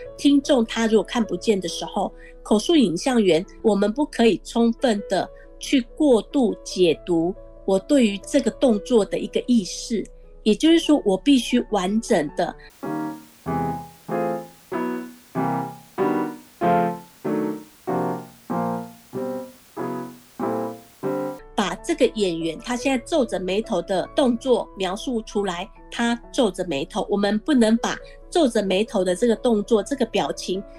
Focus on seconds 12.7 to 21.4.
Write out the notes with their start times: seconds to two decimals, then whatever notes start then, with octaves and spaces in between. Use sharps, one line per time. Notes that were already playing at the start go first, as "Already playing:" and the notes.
12.83 D#3 G3 A#3 C#4
13.46 E2 C3 E3 G#3
14.08 E3 A3 C4 F4 G#4
14.72 F#3 B3 E4
15.35 C3 E3 G3 A#3
15.98 D#3 G3 B3 D4 F#4
16.61 C#3 F3 A3 C4 F4
17.24 D#3 F#3 A3 D4
17.87 C3 F3 A#3 D4 F#4
18.50 A#2 F3 A#3
19.13 B2 G3 C4
19.77 C#3 F#3 B3 E4 G#4
20.40 A#2 G3 C4 E4 A4
21.03 D3 G3 C4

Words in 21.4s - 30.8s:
把这个演员他现在皱着眉头的动作描述出来，他皱着眉头，我们不能把皱着眉头的这个动作、这个表情，